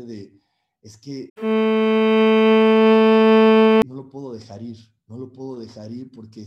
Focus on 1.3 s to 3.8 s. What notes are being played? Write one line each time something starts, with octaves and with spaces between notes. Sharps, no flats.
A3